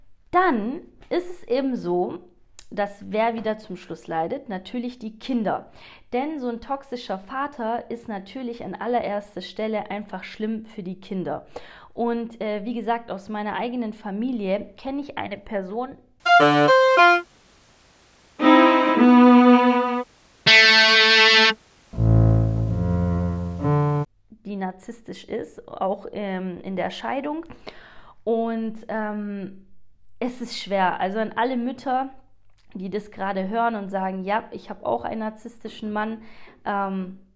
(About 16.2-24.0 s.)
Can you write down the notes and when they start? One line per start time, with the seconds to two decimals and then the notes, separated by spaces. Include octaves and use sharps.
16.26 F5
16.40 D3
16.67 C5
16.97 F4
18.42 C4 D#4 E4
18.97 B3
20.48 A3
21.96 A1
22.69 F2
23.60 D3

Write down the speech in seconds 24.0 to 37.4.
die narzisstisch ist, auch ähm, in der Scheidung. Und ähm, es ist schwer. Also an alle Mütter, die das gerade hören und sagen, ja, ich habe auch einen narzisstischen Mann. Ähm,